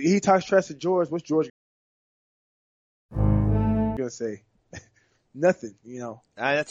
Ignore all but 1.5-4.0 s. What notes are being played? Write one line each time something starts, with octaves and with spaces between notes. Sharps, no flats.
G#1 C3
A3